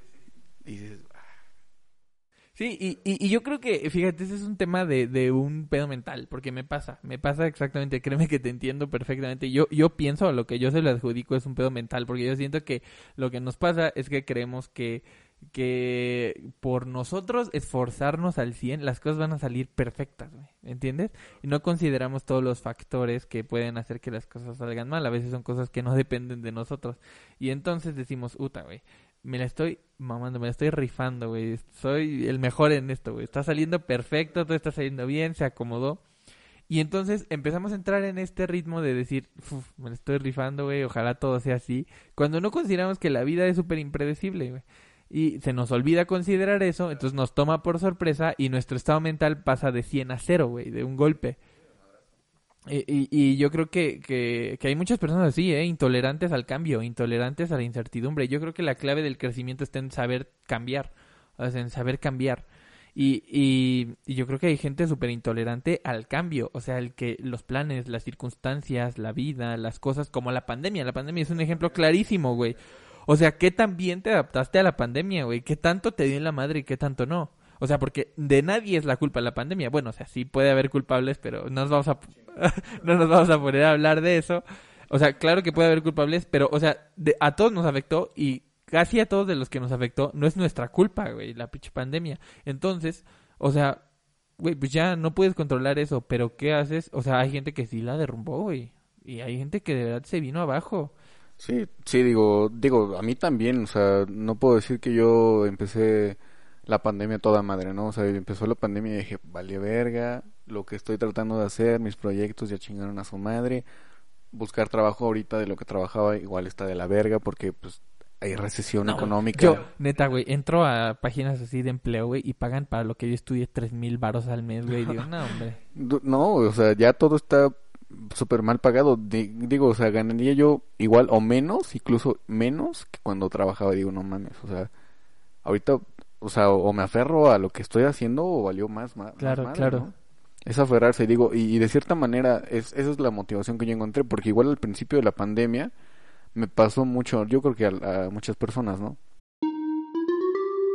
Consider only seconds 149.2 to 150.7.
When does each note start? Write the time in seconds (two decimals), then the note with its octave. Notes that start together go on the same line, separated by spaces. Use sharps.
149.42 D#4
149.95 E4
150.08 F4
150.21 F#4
150.35 G4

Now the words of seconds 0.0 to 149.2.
Y dices, "Ah, Sí, y, y, y yo creo que, fíjate, ese es un tema de, de un pedo mental, porque me pasa, me pasa exactamente, créeme que te entiendo perfectamente. Yo, yo pienso, lo que yo se lo adjudico es un pedo mental, porque yo siento que lo que nos pasa es que creemos que, que por nosotros esforzarnos al 100, las cosas van a salir perfectas, ¿me entiendes? Y no consideramos todos los factores que pueden hacer que las cosas salgan mal, a veces son cosas que no dependen de nosotros. Y entonces decimos, uta, güey, me la estoy mamando, me estoy rifando, güey. Soy el mejor en esto, güey. Está saliendo perfecto, todo está saliendo bien, se acomodó. Y entonces empezamos a entrar en este ritmo de decir, "Uf, me estoy rifando, güey, ojalá todo sea así. Cuando no consideramos que la vida es súper impredecible, güey. Y se nos olvida considerar eso, entonces nos toma por sorpresa y nuestro estado mental pasa de 100 a 0, güey, de un golpe. Y, y, y yo creo que, que, que hay muchas personas así, ¿eh? intolerantes al cambio, intolerantes a la incertidumbre. Yo creo que la clave del crecimiento está en saber cambiar, o sea, en saber cambiar. Y, y, y yo creo que hay gente súper intolerante al cambio, o sea, el que los planes, las circunstancias, la vida, las cosas, como la pandemia. La pandemia es un ejemplo clarísimo, güey. O sea, ¿qué tan bien te adaptaste a la pandemia, güey? ¿Qué tanto te dio en la madre y qué tanto no? O sea, porque de nadie es la culpa la pandemia. Bueno, o sea, sí puede haber culpables, pero no nos vamos a, no nos vamos a poner a hablar de eso. O sea, claro que puede haber culpables, pero, o sea, de, a todos nos afectó y casi a todos de los que nos afectó no es nuestra culpa, güey, la pinche pandemia. Entonces, o sea, güey, pues ya no puedes controlar eso, pero ¿qué haces? O sea, hay gente que sí la derrumbó, güey. Y hay gente que de verdad se vino abajo. Sí, sí, digo, digo, a mí también, o sea, no puedo decir que yo empecé la pandemia toda madre, ¿no? O sea, empezó la pandemia y dije, vale verga, lo que estoy tratando de hacer, mis proyectos ya chingaron a su madre, buscar trabajo ahorita de lo que trabajaba igual está de la verga porque pues hay recesión económica. Yo, neta, güey, entro a páginas así de empleo, güey, y pagan para lo que yo estudié tres mil baros al mes, güey. Digo, no, hombre. No, o sea, ya todo está súper mal pagado. digo, o sea, ganaría yo igual o menos, incluso menos que cuando trabajaba. Digo, no mames, o sea, ahorita, o sea, o me aferro a lo que estoy haciendo o valió más, más Claro, claro. Es aferrarse, digo, y, de cierta manera, es, esa es la motivación que yo encontré, porque igual al principio de la pandemia me pasó mucho, yo creo que a, muchas personas, ¿no?